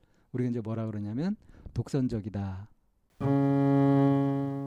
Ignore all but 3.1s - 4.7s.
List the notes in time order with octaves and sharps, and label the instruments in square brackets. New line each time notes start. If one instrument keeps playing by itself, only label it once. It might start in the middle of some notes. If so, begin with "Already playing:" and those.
[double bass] C#3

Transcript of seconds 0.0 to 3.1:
우리가 이제 뭐라 그러냐면 독선적이다.